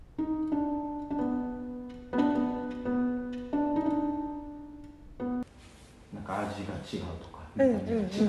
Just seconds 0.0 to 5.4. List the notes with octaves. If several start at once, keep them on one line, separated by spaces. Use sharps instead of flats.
D#4
D4
D4
B3
B3
D4
B3
B3
D4
D#4
D4
B3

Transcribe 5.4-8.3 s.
なんか味が違うとか見た目が違う